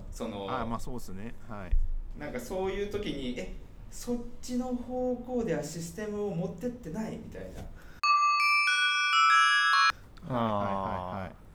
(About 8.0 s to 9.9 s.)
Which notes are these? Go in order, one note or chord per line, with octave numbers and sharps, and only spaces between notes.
D6
D7
F#6
E6
G#6
C#6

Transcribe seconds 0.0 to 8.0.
そのあまあそうですね。はい。なんかそういう時にえそっちの方向ではシステムを持ってってないみたいな。